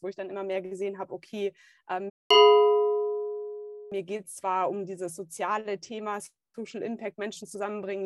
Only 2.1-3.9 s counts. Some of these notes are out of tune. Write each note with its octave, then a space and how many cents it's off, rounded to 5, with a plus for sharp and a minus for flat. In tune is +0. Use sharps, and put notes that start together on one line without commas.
G#4 +10 F5 +0 B5 +10